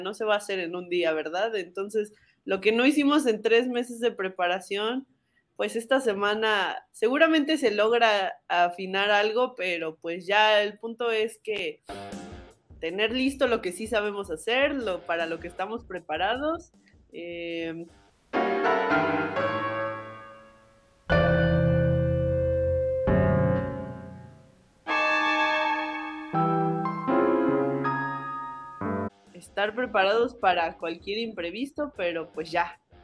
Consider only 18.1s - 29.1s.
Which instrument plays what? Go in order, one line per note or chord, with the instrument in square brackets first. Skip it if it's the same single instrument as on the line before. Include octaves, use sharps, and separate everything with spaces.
[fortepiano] G3 A#3 C#4 D#4 F4 F#4
A4 A#4 E5 F#5 A#5 B5
A1 G2 D#3 G5 C6 F6
A2 C#5
[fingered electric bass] F1 E2 E3 [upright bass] C3 D#3 [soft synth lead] C5 [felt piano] D5 F#6
[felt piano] F#2 [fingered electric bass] B2 D3 A3 [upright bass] G#3 C4
[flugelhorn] D#4 [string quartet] G#5 A5 C#6 [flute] D6
[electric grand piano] E3 G3 G5 E6
C6
C4 C#4 E4 F4 G#4 C#5
C#3
A#5 D#6 G#6
G2 A3